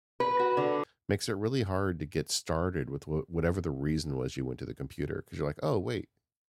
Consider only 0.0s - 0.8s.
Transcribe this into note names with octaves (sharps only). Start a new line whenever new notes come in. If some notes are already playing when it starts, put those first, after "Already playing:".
B4
F#4
D3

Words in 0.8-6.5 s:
makes it really hard to get started with whatever the reason was you went to the computer because you're like, oh, wait,